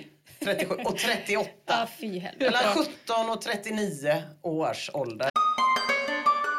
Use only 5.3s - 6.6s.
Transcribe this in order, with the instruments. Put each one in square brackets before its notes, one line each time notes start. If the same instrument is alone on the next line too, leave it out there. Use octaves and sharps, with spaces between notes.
[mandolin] D#6
C6
G6
C#5
D4
D6
F#6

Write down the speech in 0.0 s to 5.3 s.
37 och 38. Ja, fy. Mellan 17 och 39 års ålder.